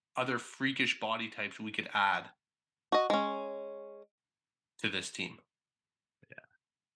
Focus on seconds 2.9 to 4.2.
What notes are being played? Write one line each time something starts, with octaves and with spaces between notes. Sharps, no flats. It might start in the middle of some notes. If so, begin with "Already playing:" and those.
F#4 D#5
G#3 C#4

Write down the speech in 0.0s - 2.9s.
other freakish body types we could add